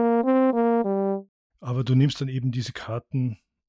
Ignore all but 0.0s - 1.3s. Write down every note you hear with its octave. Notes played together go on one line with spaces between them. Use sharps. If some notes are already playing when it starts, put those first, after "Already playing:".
Already playing: A#3
C4
A#3
G3